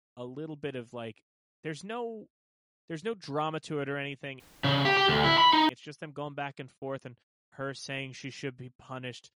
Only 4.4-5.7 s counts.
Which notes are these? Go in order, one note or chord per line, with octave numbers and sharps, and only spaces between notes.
C#3
G4
G4
D2
E4
B5
D#4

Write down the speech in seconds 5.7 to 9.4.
It's just them going back and forth and her saying she should be punished.